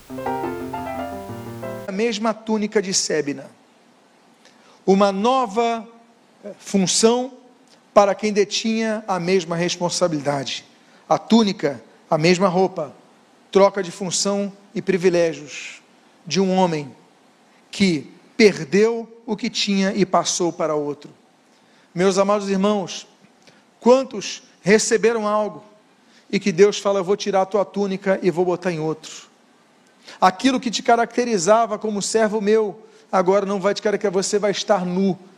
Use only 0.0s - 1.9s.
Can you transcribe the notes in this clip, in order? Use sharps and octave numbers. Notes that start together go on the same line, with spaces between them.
C3
C5
C3 G4 A#4
F2 F4 A4
C3
F2 F5 A5
E5 G5
F2 D5 F5
G3
A#2
A#2
G3 C5 E5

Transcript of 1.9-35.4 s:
a mesma túnica de Sébina. Uma nova eh, função para quem detinha a mesma responsabilidade. A túnica, a mesma roupa, troca de função e privilégios de um homem que perdeu o que tinha e passou para outro. Meus amados irmãos, quantos receberam algo e que Deus fala: Eu vou tirar a tua túnica e vou botar em outro? Aquilo que te caracterizava como servo meu, agora não vai te caracterizar, você vai estar nu,